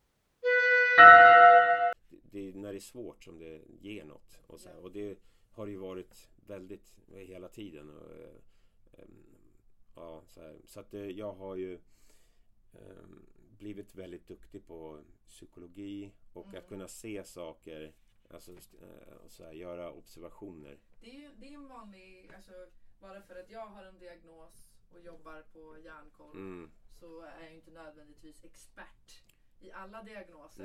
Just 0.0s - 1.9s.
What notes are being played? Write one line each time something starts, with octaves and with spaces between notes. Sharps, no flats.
B4
F5 E6 F#6 A#6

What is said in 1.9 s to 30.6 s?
det, det är när det är svårt som det ger något. Och, så. Ja. och det har ju varit väldigt hela tiden. Och, eh, em, ja, så här. så att eh, jag har ju blivit väldigt duktig på psykologi och Mm. att kunna se saker Alltså eh, och så här, göra observationer. Det är ju det är en vanlig, alltså, bara för att jag har en diagnos och jobbar på hjärnkoll Mm, så är jag inte nödvändigtvis expert i alla diagnoser.